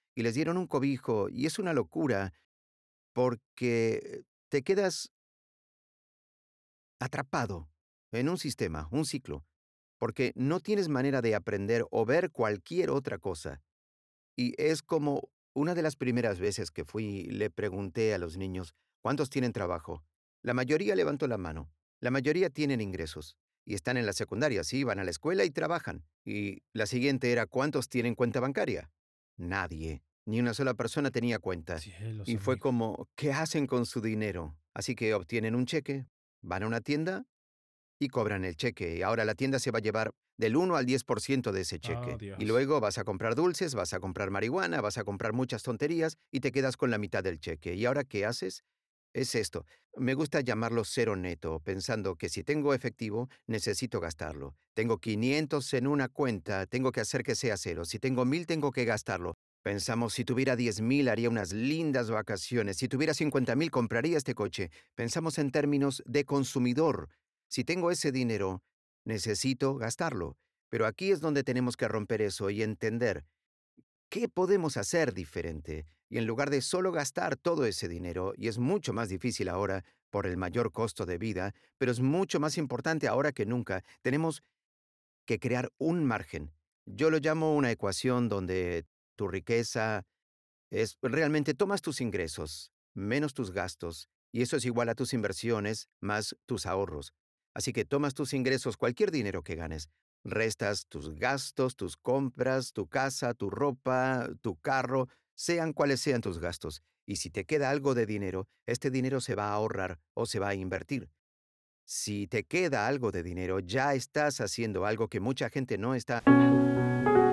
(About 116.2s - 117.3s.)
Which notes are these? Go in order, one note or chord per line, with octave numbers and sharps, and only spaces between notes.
B2 C#4
B2
B2
B2
G#4
F#4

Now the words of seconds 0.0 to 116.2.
y les dieron un cobijo y es una locura porque te quedas atrapado en un sistema, un ciclo, porque no tienes manera de aprender o ver cualquier otra cosa. Y es como una de las primeras veces que fui, le pregunté a los niños, ¿cuántos tienen trabajo? La mayoría levantó la mano. La mayoría tienen ingresos. Y están en la secundaria, sí, van a la escuela y trabajan. Y la siguiente era, ¿cuántos tienen cuenta bancaria? Nadie. Ni una sola persona tenía cuenta. y fue como, ¿qué hacen con su dinero? Así que obtienen un cheque, van a una tienda y cobran el cheque. Y ahora la tienda se va a llevar del 1 al 10% de ese cheque. Oh, y luego vas a comprar dulces, vas a comprar marihuana, vas a comprar muchas tonterías y te quedas con la mitad del cheque. ¿Y ahora qué haces? Es esto. Me gusta llamarlo cero neto, pensando que si tengo efectivo, necesito gastarlo. Tengo 500 en una cuenta, tengo que hacer que sea cero. Si tengo 1000, tengo que gastarlo. Pensamos, si tuviera 10.000 haría unas lindas vacaciones, si tuviera 50.000 compraría este coche. Pensamos en términos de consumidor. Si tengo ese dinero, necesito gastarlo. Pero aquí es donde tenemos que romper eso y entender qué podemos hacer diferente. Y en lugar de solo gastar todo ese dinero, y es mucho más difícil ahora por el mayor costo de vida, pero es mucho más importante ahora que nunca, tenemos que crear un margen. Yo lo llamo una ecuación donde tu riqueza es realmente tomas tus ingresos menos tus gastos, y eso es igual a tus inversiones más tus ahorros. Así que tomas tus ingresos, cualquier dinero que ganes, restas tus gastos, tus compras, tu casa, tu ropa, tu carro, sean cuales sean tus gastos, y si te queda algo de dinero, este dinero se va a ahorrar o se va a invertir. Si te queda algo de dinero, ya estás haciendo algo que mucha gente no está